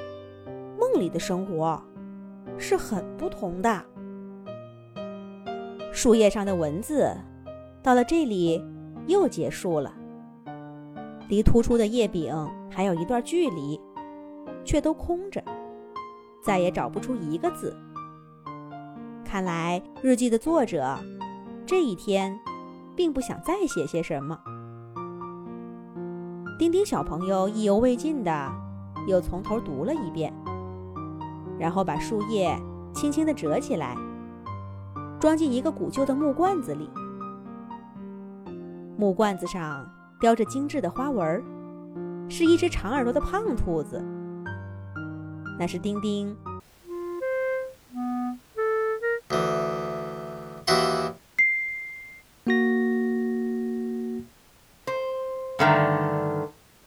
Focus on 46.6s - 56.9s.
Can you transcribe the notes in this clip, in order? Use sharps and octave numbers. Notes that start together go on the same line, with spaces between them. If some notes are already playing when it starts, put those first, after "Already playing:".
F4
C5
B3
A4
A#4
D2 E3
D#2 E3 E4 F#4 C6
C7
A#3 F#4 A#6
C5
G2 D3 D#3 A3